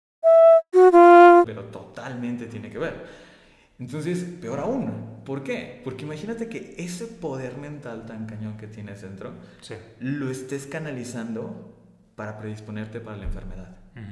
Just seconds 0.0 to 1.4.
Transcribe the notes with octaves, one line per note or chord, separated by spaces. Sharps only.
E5
F#4
F4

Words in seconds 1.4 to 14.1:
pero totalmente tiene que ver. Entonces, peor aún, ¿por qué? Porque imagínate que ese poder mental tan cañón que tienes dentro, lo estés canalizando para predisponerte para la enfermedad.